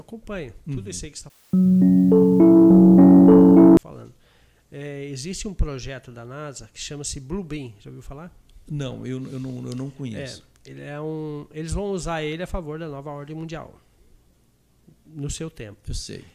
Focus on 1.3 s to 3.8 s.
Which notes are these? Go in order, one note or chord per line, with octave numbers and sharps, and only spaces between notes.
F#3
C#4
A4
E4
F#3
C#4
A4
E4